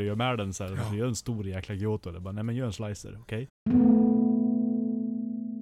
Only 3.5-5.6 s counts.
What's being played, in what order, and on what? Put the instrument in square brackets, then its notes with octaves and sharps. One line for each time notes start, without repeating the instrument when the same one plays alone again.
[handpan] A3 B3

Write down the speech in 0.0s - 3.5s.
göra med den så här. Ja. Jag skulle göra en stor jäkla Gyoto. Eller bara, nej men gör en slicer, okej?